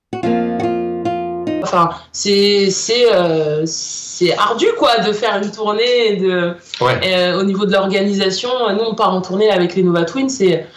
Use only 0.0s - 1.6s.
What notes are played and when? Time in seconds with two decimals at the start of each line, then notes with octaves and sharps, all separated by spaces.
0.13 F#4
0.23 F2 F3 A#3 F4
0.60 F#4
0.63 F4
1.05 F4
1.47 D#4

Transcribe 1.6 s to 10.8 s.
Enfin c'est c'est euh, c'est ardu quoi de faire une tournée et de Ouais. euh, au niveau de l'organisation, nous on part en tournée avec les Nova Twins et